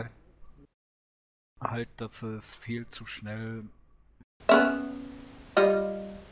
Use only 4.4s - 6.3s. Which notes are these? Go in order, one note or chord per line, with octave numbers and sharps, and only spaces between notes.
B3 C#4 E5
G3 F4 D#5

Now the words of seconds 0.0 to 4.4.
Halt halt, dass es viel zu schnell